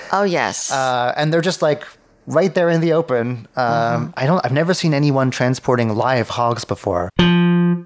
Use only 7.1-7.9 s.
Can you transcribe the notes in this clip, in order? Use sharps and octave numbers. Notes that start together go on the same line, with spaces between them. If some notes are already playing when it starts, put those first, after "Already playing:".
F3